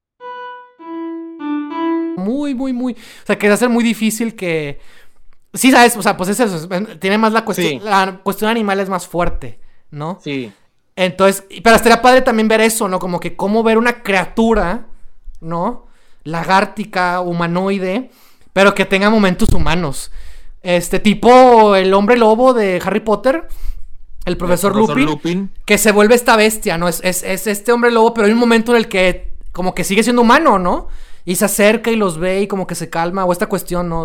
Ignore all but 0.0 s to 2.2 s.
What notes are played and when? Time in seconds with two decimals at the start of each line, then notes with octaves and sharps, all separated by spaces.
0.21 B4
0.80 E4
1.40 D4
1.71 E4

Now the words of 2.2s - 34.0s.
Muy, muy, muy. O sea, que va a ser muy difícil que. Sí, sabes, o sea, pues es eso. Tiene más la cuestión. La cuestión animal es más fuerte, ¿no? Sí. Entonces, pero estaría padre también ver eso, ¿no? Como que cómo ver una criatura ¿no? Lagártica, humanoide, pero que tenga momentos humanos. Este tipo el hombre lobo de Harry Potter, el profesor, Lupin, que se vuelve esta bestia, ¿no? Es, es, es, este hombre lobo, pero hay un momento en el que como que sigue siendo humano, ¿no? Y se acerca y los ve y como que se calma, o esta cuestión, ¿no?